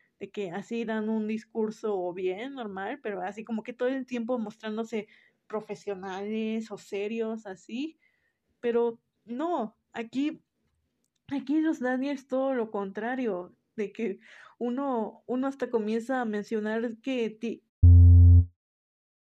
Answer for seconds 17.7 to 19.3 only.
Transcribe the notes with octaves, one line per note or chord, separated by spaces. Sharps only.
F2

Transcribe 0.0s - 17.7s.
de que así dan un discurso bien, normal, pero así como que todo el tiempo mostrándose profesionales o serios, así. Pero no, aquí, aquí los Daniels todo lo contrario, de que uno, uno hasta comienza a mencionar que